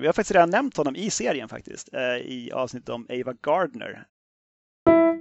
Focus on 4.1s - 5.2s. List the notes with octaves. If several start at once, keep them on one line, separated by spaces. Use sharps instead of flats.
E4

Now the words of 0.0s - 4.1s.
Vi har faktiskt redan nämnt honom i serien faktiskt, eh, i avsnittet om Ava Gardner,